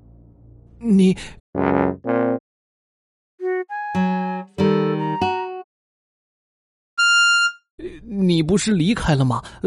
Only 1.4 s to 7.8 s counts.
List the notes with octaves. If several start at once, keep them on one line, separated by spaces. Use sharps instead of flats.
C#2 F#2
A#2 C4
F#4
G#5
F#3
D#3 G3 A4
A#5
F#4
F6